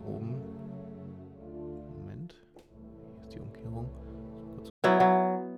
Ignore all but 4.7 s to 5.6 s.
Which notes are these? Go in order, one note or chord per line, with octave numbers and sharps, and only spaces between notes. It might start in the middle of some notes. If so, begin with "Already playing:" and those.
F#3 B3 E4
F#3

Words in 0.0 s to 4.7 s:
oben. Moment. Hier ist die Umkehrung. Kurz